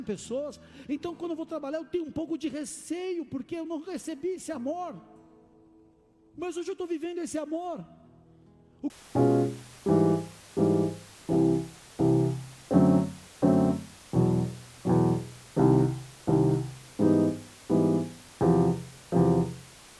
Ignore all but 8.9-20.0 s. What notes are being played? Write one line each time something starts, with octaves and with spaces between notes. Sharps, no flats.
B2 G#3 C#4 F4
G#2 E3 G3
G#2 E3 G3
C2 C3 E3
C2 C3 E3
F#2 D3 F#3 A3 C4
F#2 D3 F#3 A3 C4
E2 B2 F#3
E2 B2 F#3
C2 C3 D#3
C2 C3 D#3
G#2 E3 G3 B3 D#4
G#2 E3 G3 B3 D#4
E2 C3 F3
E2 C3 F3